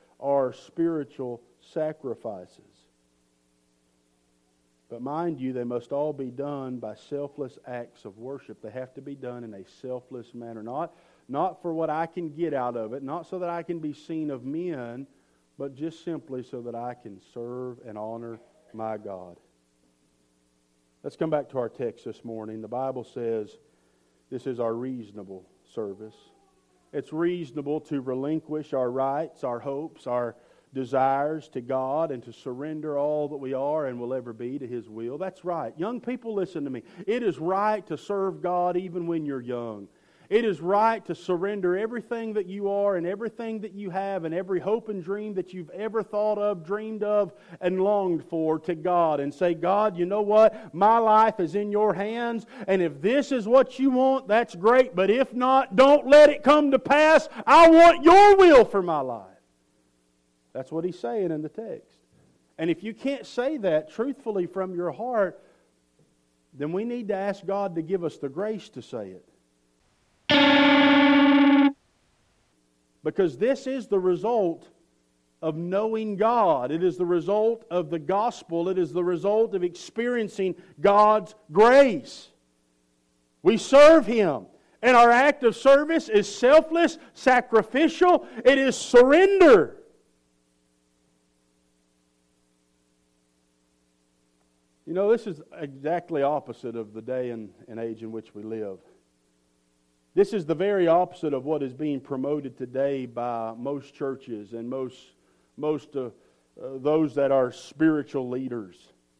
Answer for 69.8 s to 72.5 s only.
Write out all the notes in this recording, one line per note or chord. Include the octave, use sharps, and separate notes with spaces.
C#4 D4